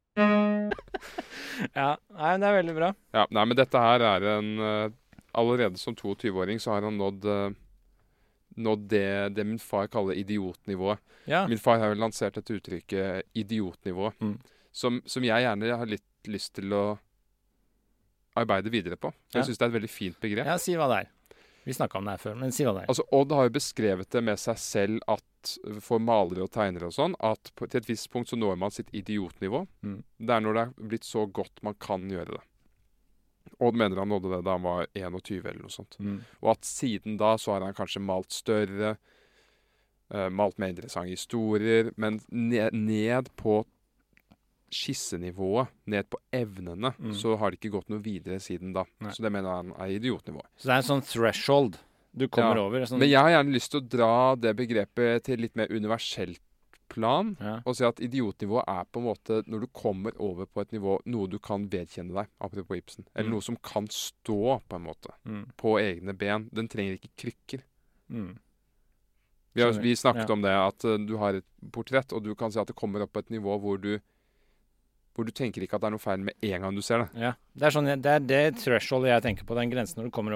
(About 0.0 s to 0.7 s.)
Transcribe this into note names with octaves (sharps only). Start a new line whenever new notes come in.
G#3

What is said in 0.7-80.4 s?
ja, nei, men det er veldig bra. Ja, nei, men dette her er en eh, Allerede som 22-åring så har han nådd eh, Nådd det, det min far kaller idiotnivået. Ja. Min far har jo lansert dette uttrykket 'idiotnivå', Mm. Som, som jeg gjerne har litt lyst til å arbeide videre på. Jeg Ja. syns det er et veldig fint begrep. ja, si hva det er. Vi snakka om det her før, men si hva det er. Altså, Odd har jo beskrevet det med seg selv at for malere og tegnere og sånn, at på, til et visst punkt så når man sitt idiotnivå. Mm. Det er når det er blitt så godt man kan gjøre det. Odd mener han nådde det da han var 21 eller noe sånt. Mm. Og at siden da så har han kanskje malt større, uh, malt mer interessante historier, men ned, ned på skissenivået, ned på evnene, Mm. så har det ikke gått noe videre siden da. Nei. Så det mener han er idiotnivået. Så det er en sånn threshold du kommer Ja, over. Sånn, Men jeg har gjerne lyst til å dra det begrepet til litt mer universelt plan. ja. Og si at idiotnivå er på en måte når du kommer over på et nivå, noe du kan vedkjenne deg, apropos Ibsen. Eller Mm. noe som kan stå, på en måte, Mm. på egne ben. Den trenger ikke krykker. Mm. Vi, har, vi snakket Ja. om det, at uh, du har et portrett, og du kan si at det kommer opp på et nivå hvor du hvor du tenker ikke at det er noe feil med en gang du ser det. Ja. Det er, sånn, det er det thresholdet jeg tenker på, den grensen når du kommer